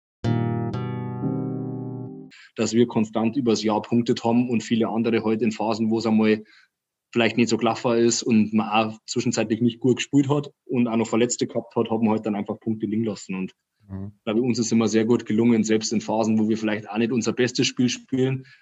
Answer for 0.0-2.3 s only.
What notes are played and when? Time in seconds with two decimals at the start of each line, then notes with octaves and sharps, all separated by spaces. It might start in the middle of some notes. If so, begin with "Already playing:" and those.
0.24 G2 A#2 D#3 G3
0.74 B2
1.22 D#3 G3 C4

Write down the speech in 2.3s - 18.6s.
dass wir konstant übers Jahr punktet haben und viele andere heute halt in Phasen, wo es einmal vielleicht nicht so klaffer ist und man auch zwischenzeitlich nicht gut gespielt hat und auch noch Verletzte gehabt hat, haben halt dann einfach Punkte liegen lassen. Und mhm. bei uns ist immer sehr gut gelungen, selbst in Phasen, wo wir vielleicht auch nicht unser bestes Spiel spielen,